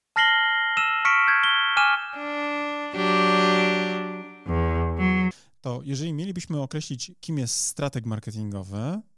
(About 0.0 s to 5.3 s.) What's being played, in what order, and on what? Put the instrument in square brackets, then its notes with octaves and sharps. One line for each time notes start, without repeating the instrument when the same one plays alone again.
[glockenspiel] A5 F6 A#6 C7 F#7 G7
E6 D#7 E7
C#6 F6 B6 C#7 D7
G6 G#6
G7
G#5 D6 F6 D#7 E7
[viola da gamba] D4
F#3 D4 G4
[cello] E2
F#3